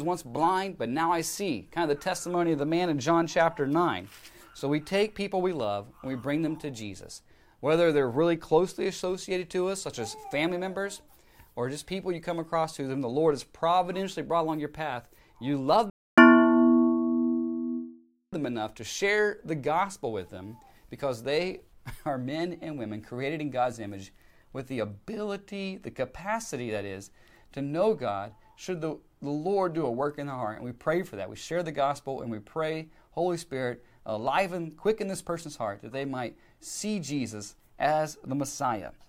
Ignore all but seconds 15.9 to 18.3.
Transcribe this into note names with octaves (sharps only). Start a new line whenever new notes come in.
B3 E4 C#6